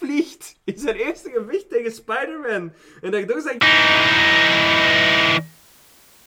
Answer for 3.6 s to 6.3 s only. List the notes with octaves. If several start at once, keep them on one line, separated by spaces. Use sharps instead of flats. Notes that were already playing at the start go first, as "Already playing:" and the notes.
E3 D#4